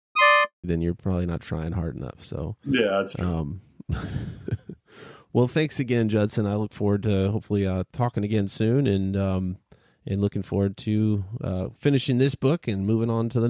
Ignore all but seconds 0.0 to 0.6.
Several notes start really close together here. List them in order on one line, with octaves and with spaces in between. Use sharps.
D#6 C6 D5